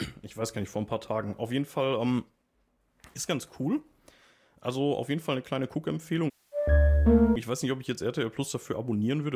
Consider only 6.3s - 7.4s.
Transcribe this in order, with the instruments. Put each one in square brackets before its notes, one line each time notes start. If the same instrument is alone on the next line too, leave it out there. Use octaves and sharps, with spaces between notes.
[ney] D5
[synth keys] D2 G#6
[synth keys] A3 A#3 [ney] A#4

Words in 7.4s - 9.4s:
Ich weiß nicht, ob ich jetzt RTL Plus dafür abonnieren würde.